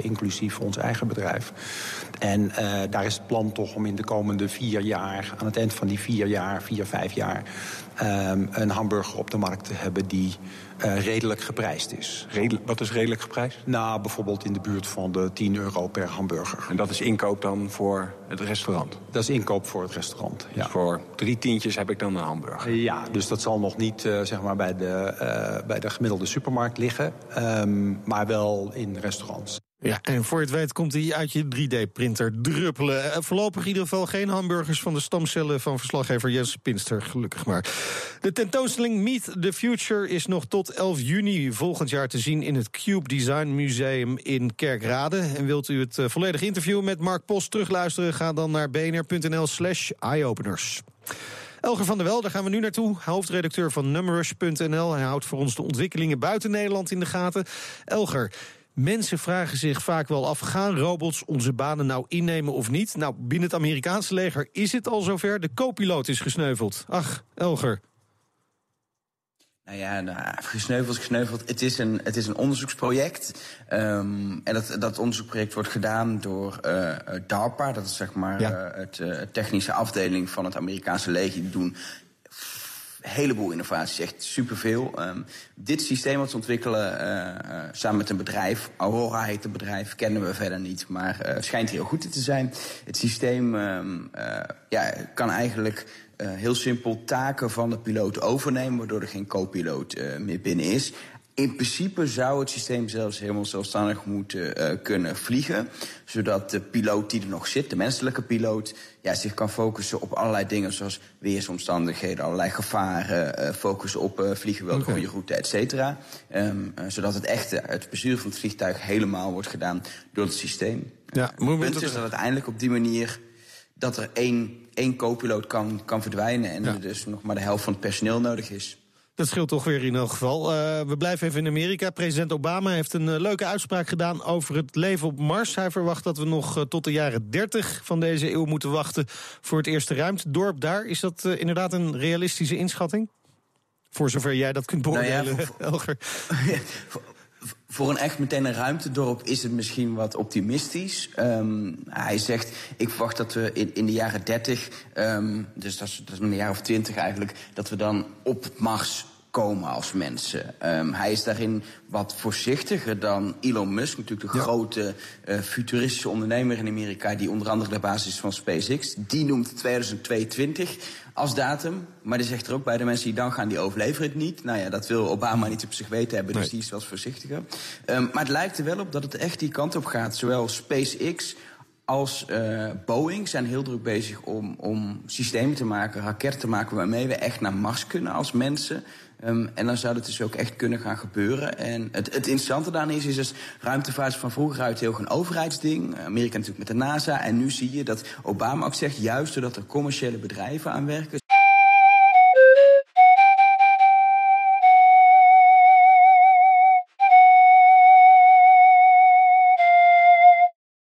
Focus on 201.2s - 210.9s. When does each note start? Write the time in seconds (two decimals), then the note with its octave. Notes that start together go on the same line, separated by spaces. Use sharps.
201.30 G5
202.13 F#5
202.34 C5
202.54 C#5
202.96 F#5
203.16 G5
203.37 G5
203.58 G5
203.78 G5
204.61 F#5
207.00 G5
207.09 F#5
209.57 F5